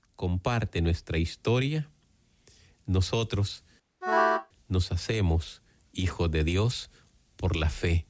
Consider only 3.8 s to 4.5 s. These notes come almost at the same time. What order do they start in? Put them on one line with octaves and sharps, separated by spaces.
F#4 A3 E4 G4